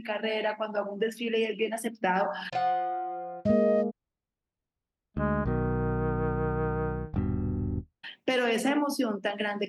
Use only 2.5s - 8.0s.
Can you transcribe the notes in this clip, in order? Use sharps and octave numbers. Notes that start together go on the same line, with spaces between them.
F3 F#5
G#3 A#3 D#5
D2 G#3
B1 B2 D#3
D#1 G2 B2